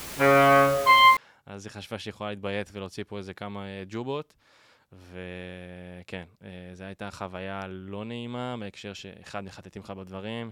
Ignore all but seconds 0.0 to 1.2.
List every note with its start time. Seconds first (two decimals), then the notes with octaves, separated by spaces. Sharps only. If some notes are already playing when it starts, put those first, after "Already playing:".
0.19 C#3
0.86 C6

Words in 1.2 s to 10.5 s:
אז היא חשבה שהיא יכולה להתביית ולהוציא פה איזה כמה אה, ג'ובות, וכן, אה, זו הייתה חוויה לא נעימה, בהקשר שאחד, מחטטים לך בדברים,